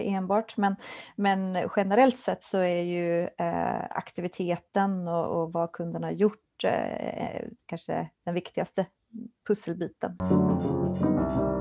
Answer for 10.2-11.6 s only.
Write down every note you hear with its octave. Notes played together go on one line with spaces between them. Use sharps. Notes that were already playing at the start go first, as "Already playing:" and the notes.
Already playing: F#2
D3 F#3 A3
F2
C#3 F3
F#2
D3 G3 B3 D#4
C2
C3 D#3 G3